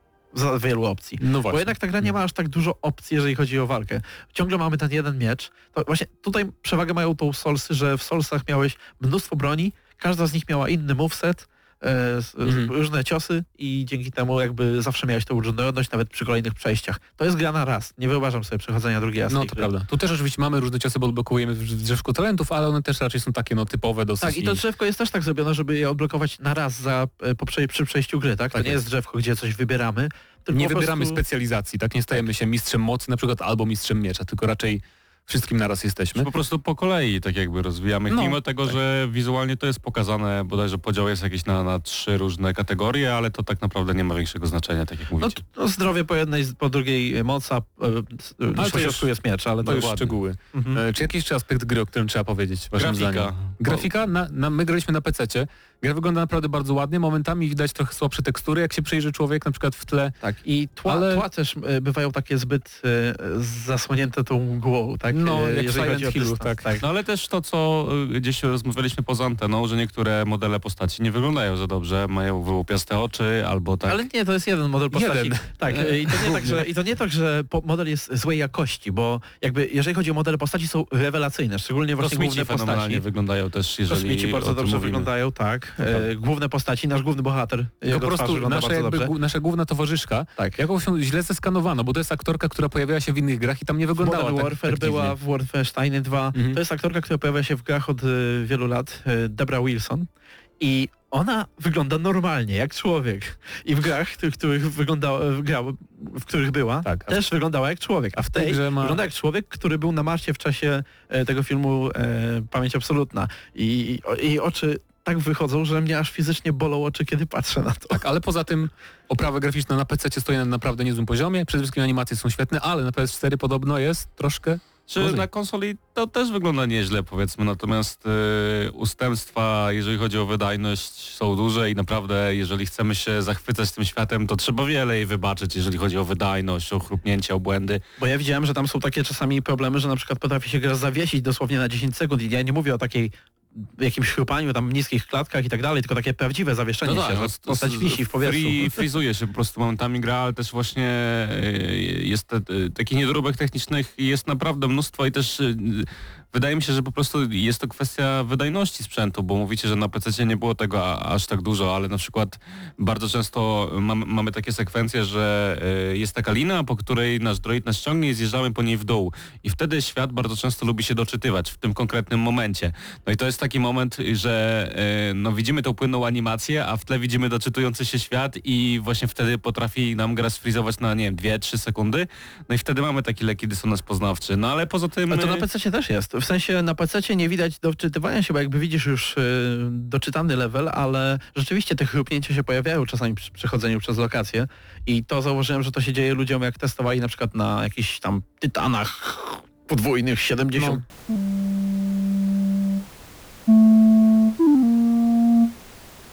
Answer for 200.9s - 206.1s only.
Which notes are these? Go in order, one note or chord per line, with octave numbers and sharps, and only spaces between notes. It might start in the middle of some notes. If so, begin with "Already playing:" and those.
A3
G3
A3
E4
D4
C4
A#3